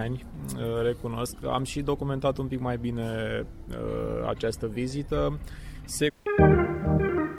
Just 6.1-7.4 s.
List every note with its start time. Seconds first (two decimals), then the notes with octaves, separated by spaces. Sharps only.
6.26 G#4
6.38 D#2 D#3 G3 G4
6.52 F4
6.82 D#2 D#3 G3
6.99 G4
7.09 F4
7.18 D#4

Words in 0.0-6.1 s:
ani, uh, recunosc. Am și documentat un pic mai bine uh, această vizită. Se